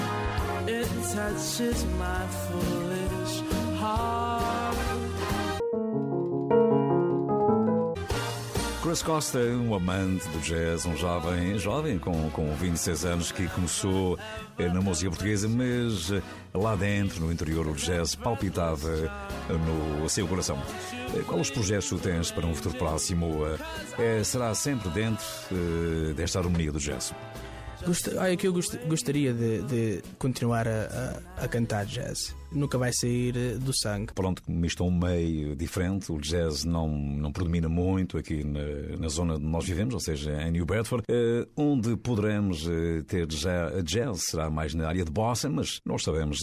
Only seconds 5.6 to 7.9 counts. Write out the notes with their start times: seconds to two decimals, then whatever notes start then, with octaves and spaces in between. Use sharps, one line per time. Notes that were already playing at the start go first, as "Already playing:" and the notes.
Already playing: A#4
5.73 A3
5.93 C#3
6.12 F3
6.31 C#3
6.50 A3 A#4
6.70 C#3
6.90 F3
7.10 C#3
7.29 G#3 G#4
7.40 G#4
7.48 A2 A4
7.67 E3 B4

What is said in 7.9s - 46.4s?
Chris Costa, um amante do jazz, um jovem, jovem com, com 26 anos que começou eh, na música portuguesa, mas eh, lá dentro, no interior, o jazz palpitava no seu coração. Eh, quais os projetos que tens para um futuro próximo? É, será sempre dentro desta harmonia do jazz? Gost- Olha, que eu gost- gostaria de, de continuar a, a- a cantar jazz. Nunca vai sair eh, do sangue. Pronto, isto é um meio diferente, o jazz não, não predomina muito aqui na, na zona onde nós vivemos, ou seja, em New Bedford, eh, onde poderemos eh, ter já, jazz será mais na área de bossa, mas nós sabemos